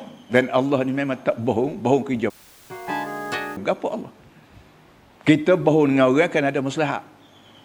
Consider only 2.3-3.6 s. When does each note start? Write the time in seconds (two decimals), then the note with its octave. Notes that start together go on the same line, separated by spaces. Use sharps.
2.70 A#3 F#4 F5
2.88 D3 G#3 D#4 G#5 A5 B5
3.05 G#4
3.32 D4 F#4 D#5